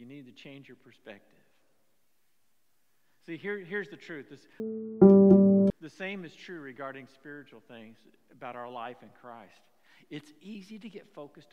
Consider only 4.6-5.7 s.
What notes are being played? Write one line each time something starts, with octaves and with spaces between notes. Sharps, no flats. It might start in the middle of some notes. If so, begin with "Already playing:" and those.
Already playing: A3
G3
G3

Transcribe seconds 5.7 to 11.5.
the same is true regarding spiritual things about our life in Christ. It's easy to get focused